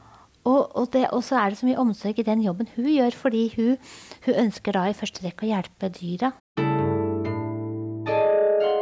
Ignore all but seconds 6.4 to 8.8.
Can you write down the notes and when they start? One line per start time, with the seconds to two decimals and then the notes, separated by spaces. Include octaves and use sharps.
6.57 C#3 G3 A3 E4 A4
6.78 G2
7.24 A2 C7
8.06 G#4 A4 D5 D#5 A5
8.60 F5 F#5 C6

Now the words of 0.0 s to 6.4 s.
Og, og, det, og, så er det så mye omsorg i den jobben hun gjør, fordi hun, hun, ønsker da i første rekke å hjelpe dyra.